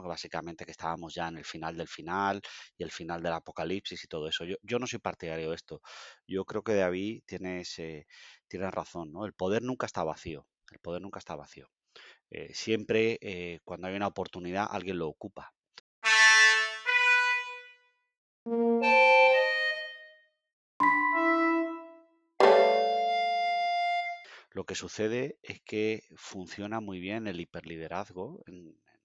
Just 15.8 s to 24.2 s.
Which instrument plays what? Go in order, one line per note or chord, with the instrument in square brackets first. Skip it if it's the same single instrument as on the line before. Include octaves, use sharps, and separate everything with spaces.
[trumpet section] A3
B4
[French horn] A#3
[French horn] C5 [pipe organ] G5 A5
[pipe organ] D#5
[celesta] D4 B5 [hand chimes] C6 B6
[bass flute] E4 [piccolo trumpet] E5
[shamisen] G3 A3 [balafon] B4 C#5 [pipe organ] F5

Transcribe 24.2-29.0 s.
Lo que sucede es que funciona muy bien el hiperliderazgo en,